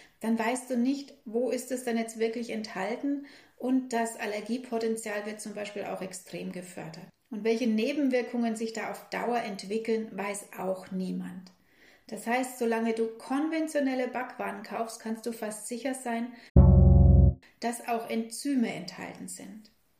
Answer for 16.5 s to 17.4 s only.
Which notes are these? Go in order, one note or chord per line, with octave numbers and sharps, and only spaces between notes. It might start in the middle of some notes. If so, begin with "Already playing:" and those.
C2 F2 F#3